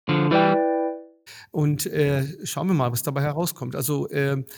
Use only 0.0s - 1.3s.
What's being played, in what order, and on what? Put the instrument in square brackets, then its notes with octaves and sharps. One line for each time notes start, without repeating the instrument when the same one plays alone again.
[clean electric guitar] D3 F3
[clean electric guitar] E3 G3 [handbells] E4 B4 D5 G5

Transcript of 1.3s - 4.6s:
und äh, schauen wir mal, was dabei herauskommt. Also äh,